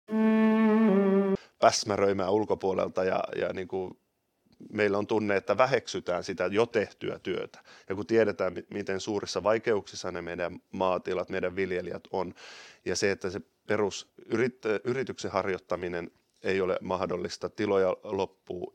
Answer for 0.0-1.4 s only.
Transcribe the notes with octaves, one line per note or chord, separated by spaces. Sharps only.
A3
G3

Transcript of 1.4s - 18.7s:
päsmäröimään ulkopuolelta ja, ja niin kuin meillä on tunne, että väheksytään sitä jo tehtyä työtä. Ja kun tiedetään, miten suurissa vaikeuksissa ne meidän maatilat, meidän viljelijät on, ja se, että se perusyrityksen harjoittaminen ei ole mahdollista, tiloja loppuu.